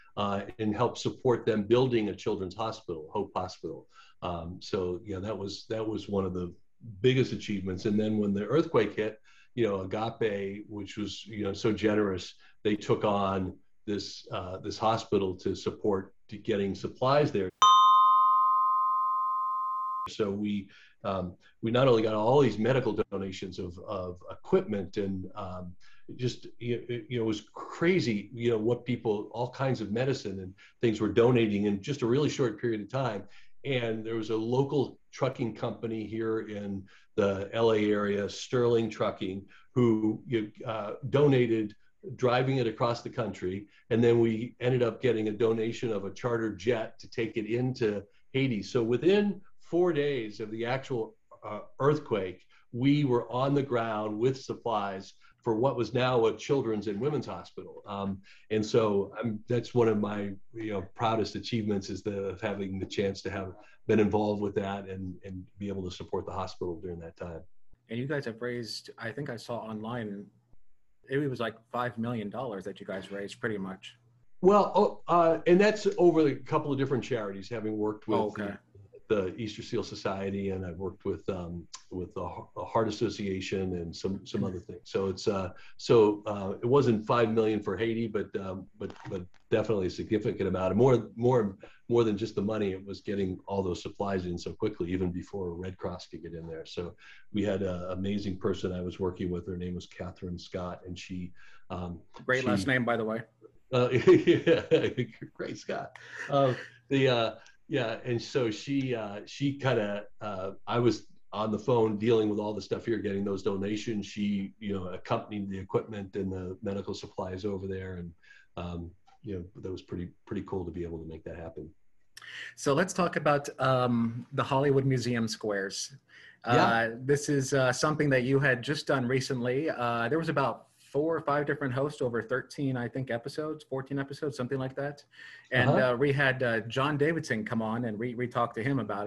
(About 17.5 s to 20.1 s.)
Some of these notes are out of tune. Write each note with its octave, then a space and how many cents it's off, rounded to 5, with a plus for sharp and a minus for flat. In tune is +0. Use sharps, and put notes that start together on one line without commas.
C6 +0 D#6 +0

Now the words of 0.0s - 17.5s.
uh, and help support them building a children's hospital, Hope Hospital. Um, so yeah, that was that was one of the biggest achievements. And then when the earthquake hit, you know, Agape, which was you know so generous, they took on this uh, this hospital to support to getting supplies there.